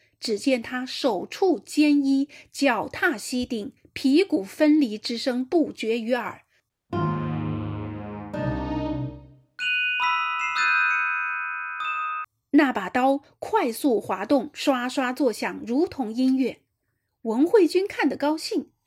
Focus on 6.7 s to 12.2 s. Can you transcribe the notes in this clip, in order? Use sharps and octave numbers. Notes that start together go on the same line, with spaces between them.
D#2 G#2 F4
C2 D4 D#4
F#6 D#7 F7 F#7
B5 D#6 E6 B6
C7 E7
D#6 E6 F#6 G6 A6 D#7
C#7
D#6 E7